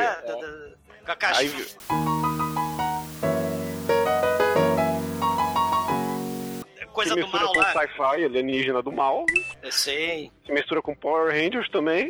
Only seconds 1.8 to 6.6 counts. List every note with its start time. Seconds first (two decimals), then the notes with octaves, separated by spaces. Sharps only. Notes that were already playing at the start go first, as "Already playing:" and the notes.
1.90 D#2 D#3 A#3 G#5 B5
2.06 A#5 C#6
2.23 B5 D#6
2.39 B5 D#6
2.56 G#5 B5
2.79 F#5 A#5
3.23 F#2 E3 A#3 C#5 E5
3.89 A#4 C#5
4.06 D#5 F#5
4.23 B4 D#5
4.40 G#4 B4
4.55 F#2 E3 A#3 A#4 C#5
4.77 E5 G#5
5.22 A#5 C#6
5.38 G#5 B5
5.56 A#5 C#6
5.72 A#5 C#6
5.88 C#3 F#3 A#3 G#5 B5